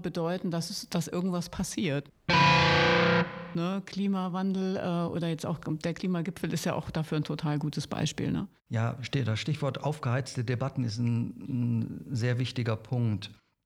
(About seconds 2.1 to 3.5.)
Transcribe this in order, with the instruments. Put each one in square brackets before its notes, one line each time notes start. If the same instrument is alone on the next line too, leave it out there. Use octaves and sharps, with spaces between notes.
[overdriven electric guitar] F3 B4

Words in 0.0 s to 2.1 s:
bedeuten, dass, dass irgendwas passiert.